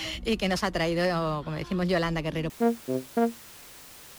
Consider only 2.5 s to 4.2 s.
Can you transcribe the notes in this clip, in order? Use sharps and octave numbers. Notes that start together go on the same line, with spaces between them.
A#3
C3
A#3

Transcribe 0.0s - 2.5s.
Y que nos ha traído, como decimos, Yolanda Guerrero.